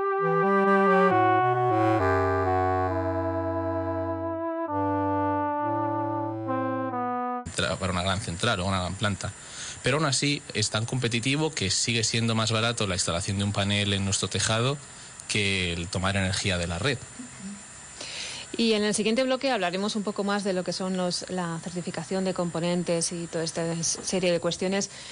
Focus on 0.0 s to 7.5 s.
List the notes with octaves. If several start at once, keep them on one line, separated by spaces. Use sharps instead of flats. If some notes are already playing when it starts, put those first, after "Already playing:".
Already playing: G4
E3
G3
G3
F#3
A2 F#4
B2
F#4
A2
F#2 G4
F#4
E4
G2 D4
A2
C4
B3